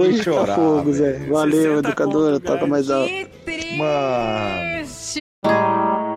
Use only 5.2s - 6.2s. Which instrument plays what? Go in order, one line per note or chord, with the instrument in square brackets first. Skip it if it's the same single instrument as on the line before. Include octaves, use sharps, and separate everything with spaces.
[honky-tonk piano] A2 [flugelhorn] G3 [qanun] G#3 G#4 [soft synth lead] A#5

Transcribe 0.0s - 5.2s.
Hoje chorar, tá fogo, Zé. Valeu, 60 educadora, toca gás. mais alto. Triste!